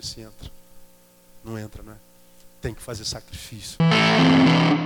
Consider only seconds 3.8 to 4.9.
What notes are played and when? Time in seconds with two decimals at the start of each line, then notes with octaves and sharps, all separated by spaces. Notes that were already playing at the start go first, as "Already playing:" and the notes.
Already playing: E3
3.91 A3 A4
4.19 E3 C4
4.46 E3 D4